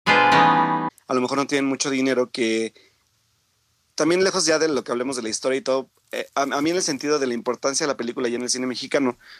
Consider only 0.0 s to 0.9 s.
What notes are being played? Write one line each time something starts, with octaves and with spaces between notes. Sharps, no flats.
B2 G#3 D4 F4 B4 C5
E3 G3 A3 B3 C#4 D#4